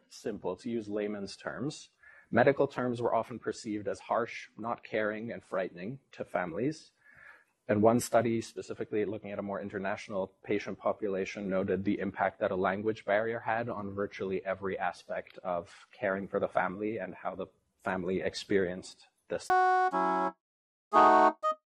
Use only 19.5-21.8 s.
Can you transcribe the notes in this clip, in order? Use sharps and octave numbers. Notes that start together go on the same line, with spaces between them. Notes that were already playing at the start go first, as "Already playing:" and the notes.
Already playing: F#4
F#3 C#4 E4
A3 D#4 F#4 G#4
D#5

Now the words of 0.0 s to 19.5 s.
simple, to use layman's terms. Medical terms were often perceived as harsh, not caring, and frightening to families. And one study, specifically looking at a more international patient population, noted the impact that a language barrier had on virtually every aspect of caring for the family and how the family experienced this